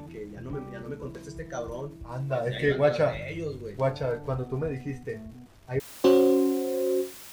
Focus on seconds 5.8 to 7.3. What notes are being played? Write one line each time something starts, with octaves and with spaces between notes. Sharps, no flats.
C#4 F#4 C5